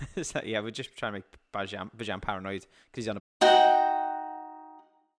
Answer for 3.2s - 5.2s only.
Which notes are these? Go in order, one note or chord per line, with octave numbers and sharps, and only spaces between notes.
D#4 F#4 F#5 G5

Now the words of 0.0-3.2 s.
was like, yeah we're just trying to make Bijan, Bijan paranoid because he's on a